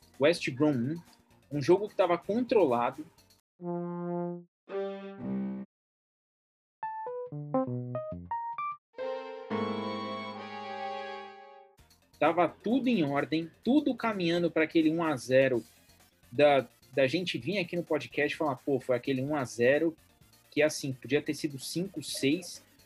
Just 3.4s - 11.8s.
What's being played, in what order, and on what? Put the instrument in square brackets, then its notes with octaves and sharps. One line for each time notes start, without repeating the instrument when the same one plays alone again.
[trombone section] F3
[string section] G3
C2
[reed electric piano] A5
B4
D3
C4
B2
D#5
F2
A#5
D6
[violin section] C4 A4 A#4 [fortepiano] C5
[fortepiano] G#2 A3 A#3 [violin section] C4 E4 C#6
[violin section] G4 G#4 C#5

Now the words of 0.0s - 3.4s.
West Brom 1, um jogo que estava controlado,